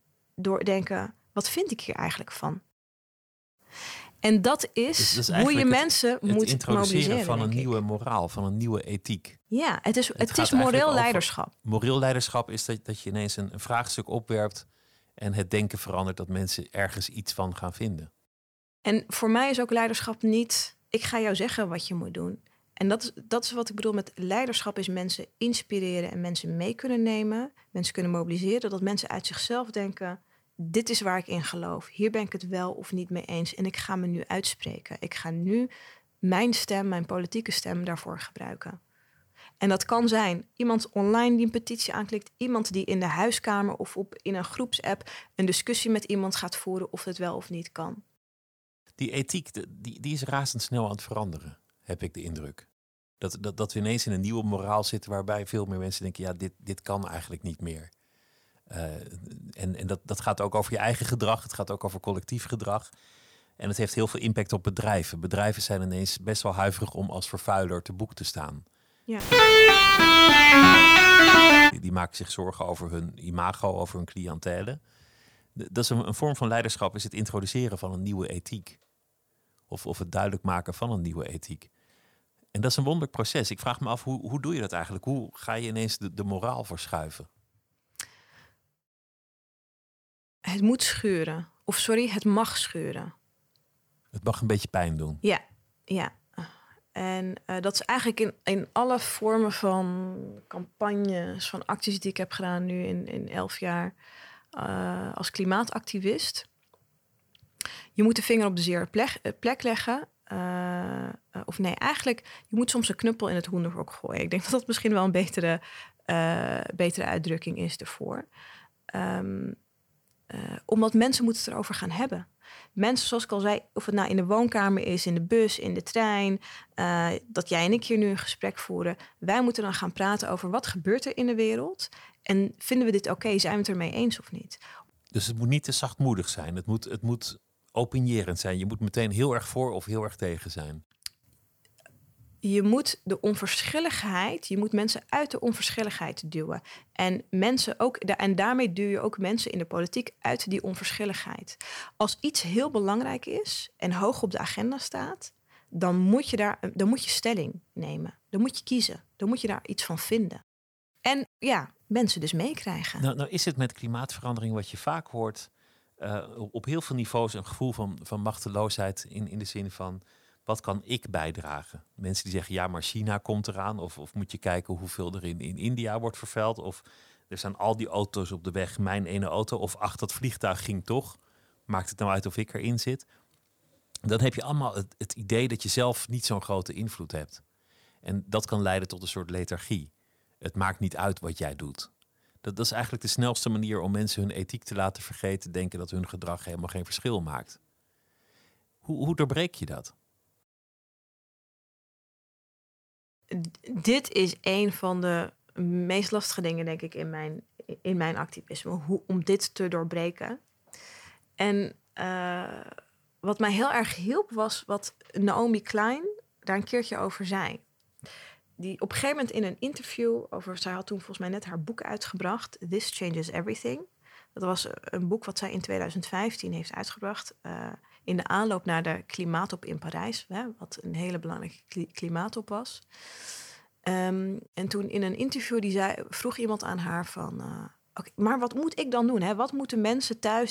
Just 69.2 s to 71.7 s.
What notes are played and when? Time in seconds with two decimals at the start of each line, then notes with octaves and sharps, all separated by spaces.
69.32 B4
69.39 A4
69.68 G4
69.99 E4
70.29 D4
70.52 C#4
70.63 F#4
70.74 E4
70.96 F#4
71.19 E4
71.27 F#4
71.34 E4
71.49 D4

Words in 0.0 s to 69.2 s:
doordenken, wat vind ik hier eigenlijk van? En dat is, dus hoe je mensen het, moet mobiliseren. van een nieuwe moraal, van een nieuwe ethiek. Ja, het is, het, is moreel leiderschap. Moreel leiderschap is dat, dat je ineens een, een vraagstuk opwerpt en het denken verandert dat mensen ergens iets van gaan vinden. En voor mij is ook leiderschap niet, ik ga jou zeggen wat je moet doen. En dat is, dat is wat ik bedoel met leiderschap, is mensen inspireren en mensen mee kunnen nemen. Mensen kunnen mobiliseren, dat mensen uit zichzelf denken, dit is waar ik in geloof. Hier ben ik het wel of niet mee eens. En ik ga me nu uitspreken. Ik ga nu mijn stem, mijn politieke stem daarvoor gebruiken. En dat kan zijn iemand online die een petitie aanklikt, iemand die in de huiskamer of op, in een groepsapp een discussie met iemand gaat voeren of het wel of niet kan. Die ethiek, die, die is razendsnel aan het veranderen, heb ik de indruk. Dat, dat, dat we ineens in een nieuwe moraal zitten waarbij veel meer mensen denken, ja, dit, dit kan eigenlijk niet meer. Uh, en en dat, dat gaat ook over je eigen gedrag, het gaat ook over collectief gedrag. En het heeft heel veel impact op bedrijven. Bedrijven zijn ineens best wel huiverig om als vervuiler te boek te staan. Ja.